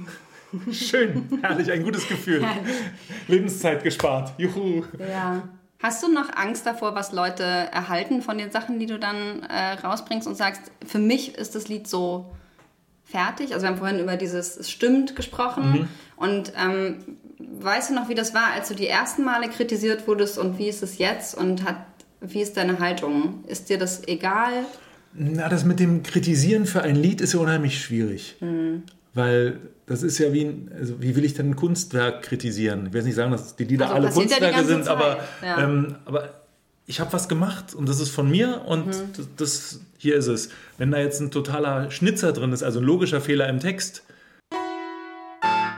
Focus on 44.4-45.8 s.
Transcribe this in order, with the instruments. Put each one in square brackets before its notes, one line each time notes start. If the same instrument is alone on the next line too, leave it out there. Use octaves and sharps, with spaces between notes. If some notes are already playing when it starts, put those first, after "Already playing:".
[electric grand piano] E4 F#4 B5
[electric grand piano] A2 F#3 F6 [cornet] A5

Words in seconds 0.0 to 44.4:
Schön, herrlich, ein gutes Gefühl. Lebenszeit gespart. Juhu. Ja. Hast du noch Angst davor, was Leute erhalten von den Sachen, die du dann äh, rausbringst und sagst, für mich ist das Lied so fertig? Also wir haben vorhin über dieses es stimmt gesprochen. Mhm. Und ähm, weißt du noch, wie das war, als du die ersten Male kritisiert wurdest und wie ist es jetzt und hat, wie ist deine Haltung? Ist dir das egal? Na, das mit dem Kritisieren für ein Lied ist ja unheimlich schwierig. Mhm. Weil das ist ja wie, ein, also wie will ich denn ein Kunstwerk kritisieren? Ich will nicht sagen, dass die Lieder also alle Kunstwerke ja sind, aber, ja. ähm, aber ich habe was gemacht und das ist von mir und mhm. das, das, hier ist es. Wenn da jetzt ein totaler Schnitzer drin ist, also ein logischer Fehler im Text,